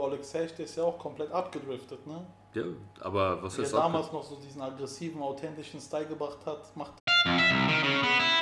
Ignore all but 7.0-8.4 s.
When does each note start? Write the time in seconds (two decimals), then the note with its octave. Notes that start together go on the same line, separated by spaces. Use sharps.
7.08 F5
7.26 F2
7.38 E5
7.51 C2
7.68 D#3
7.83 C#3
8.03 B3
8.20 E4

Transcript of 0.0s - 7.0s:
Oleg Sech, der ist ja auch komplett abgedriftet, ne? Ja, aber was Der damals noch so diesen aggressiven, authentischen Style gebracht hat, macht